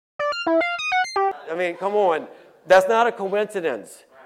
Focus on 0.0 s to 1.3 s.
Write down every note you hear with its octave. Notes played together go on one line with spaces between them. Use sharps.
D5
F6
E4
F5
D#6
F#5
C7
G4